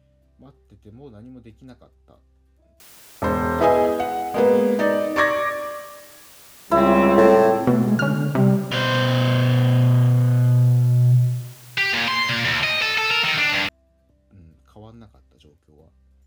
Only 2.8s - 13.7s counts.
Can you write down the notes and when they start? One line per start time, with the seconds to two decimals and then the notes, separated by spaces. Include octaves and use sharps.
3.22 E1 C5
3.60 B3 E4 G#4 D#5 G#5
4.00 F#5
4.34 G#3 A#3 B3
4.79 D#4 D5
5.16 D5 C#6 D6 G#6 A#6
6.71 C#2 G3 C4 E4
7.18 A2
7.67 B2 A3
7.83 G#3
7.99 D3 C#4 F6
8.14 D3
8.35 C3 G3
8.71 B2 C5
11.78 G4
11.94 A#2
12.08 C6
12.29 A#2
12.45 D2
12.64 D#5
12.82 A4
12.98 A4
13.11 A#4
13.24 D#3
13.38 D4
13.52 G2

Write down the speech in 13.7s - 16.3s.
うん、変わんなかった状況は。